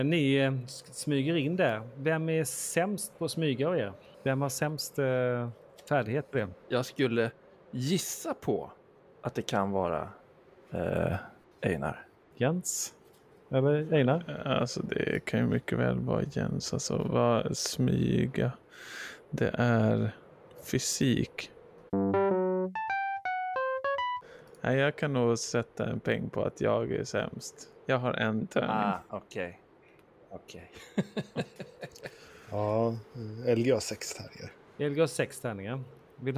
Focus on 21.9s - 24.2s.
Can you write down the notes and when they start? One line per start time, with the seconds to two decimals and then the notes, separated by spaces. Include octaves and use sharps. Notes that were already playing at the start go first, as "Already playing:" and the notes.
21.93 G2
22.14 G3
22.31 F#3
22.75 A5
22.90 G5
23.25 F#5
23.56 C5
23.84 C#5
23.98 B5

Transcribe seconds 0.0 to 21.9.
ni eh, smyger in där. Vem är sämst på att smyga av er? Vem har sämst eh, färdighet på det? Jag skulle gissa på att det kan vara eh, Einar. Jens? Eller Einar? Alltså det kan ju mycket väl vara Jens. Alltså vad smyga. Det är fysik.